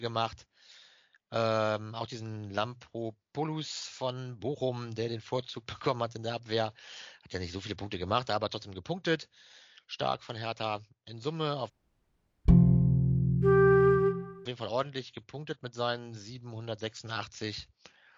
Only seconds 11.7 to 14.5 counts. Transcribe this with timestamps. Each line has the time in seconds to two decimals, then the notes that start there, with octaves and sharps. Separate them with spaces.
12.48 D2 C3 F3
13.43 G4